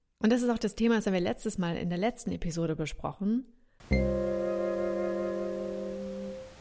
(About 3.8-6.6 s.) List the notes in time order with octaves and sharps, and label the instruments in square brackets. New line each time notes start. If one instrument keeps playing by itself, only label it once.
[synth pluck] C2 C7 [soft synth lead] G3 [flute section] F4 C#5 D#5 [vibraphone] C5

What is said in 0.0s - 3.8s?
und das ist auch das Thema, das haben wir letztes Mal in der letzten Episode besprochen,